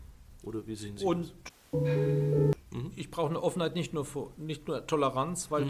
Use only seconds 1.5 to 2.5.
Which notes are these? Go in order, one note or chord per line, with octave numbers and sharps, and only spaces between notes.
D3 B4
G#4
D3
G#4
A4
D3 G#4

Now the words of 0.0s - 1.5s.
oder wie sehen Sie Und